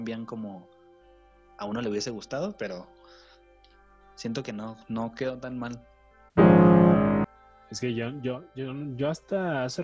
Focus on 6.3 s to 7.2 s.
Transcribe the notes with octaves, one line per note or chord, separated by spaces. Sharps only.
A#1 G#2 D#3 F3 G#3 C#4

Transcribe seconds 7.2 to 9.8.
Es que yo, yo, yo, yo hasta hace